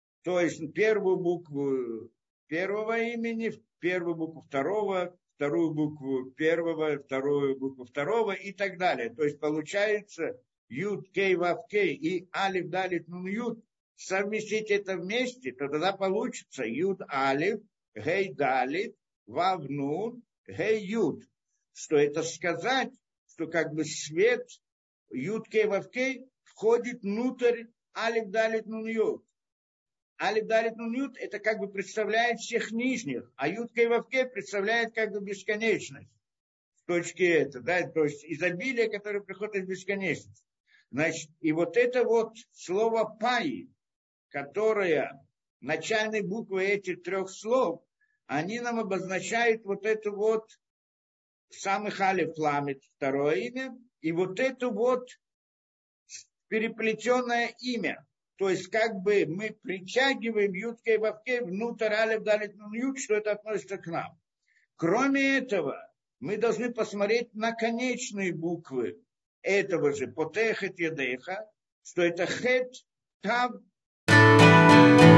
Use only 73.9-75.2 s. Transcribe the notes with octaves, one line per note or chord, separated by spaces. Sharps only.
A2 A3 D4 A4
E3 G3 B3 D4 B4
B2 A3 D4
A2 E3 B3